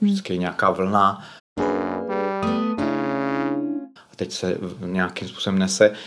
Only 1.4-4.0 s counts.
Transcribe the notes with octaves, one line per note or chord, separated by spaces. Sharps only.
F#2 A#3 D4 G#4 B4
G3
A3 B3 D#6
C#3 C#4 D4 E4 F4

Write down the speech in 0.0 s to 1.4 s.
Hmm. Vždycky je nějaká vlna